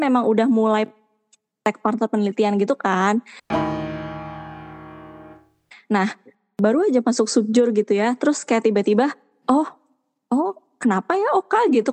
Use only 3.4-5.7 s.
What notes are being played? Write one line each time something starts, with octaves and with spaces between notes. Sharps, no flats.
D2 A2 D#3 D#4 B5